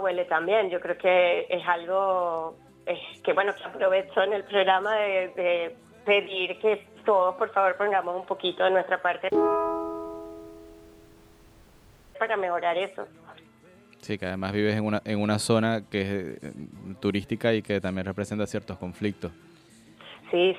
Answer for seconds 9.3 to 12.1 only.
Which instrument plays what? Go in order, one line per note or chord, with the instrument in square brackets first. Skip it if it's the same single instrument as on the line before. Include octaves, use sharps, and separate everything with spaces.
[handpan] E4 G#4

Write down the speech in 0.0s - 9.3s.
huele tan bien. Yo creo que es algo es que, bueno, que aprovecho en el programa de, de pedir que todos, por favor, pongamos un poquito de nuestra parte